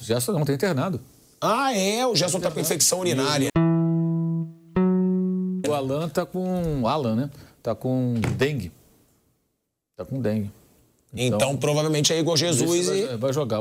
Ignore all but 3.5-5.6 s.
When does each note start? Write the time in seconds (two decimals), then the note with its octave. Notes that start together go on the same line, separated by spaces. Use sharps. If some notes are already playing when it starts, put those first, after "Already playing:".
3.56 E3
4.76 F#3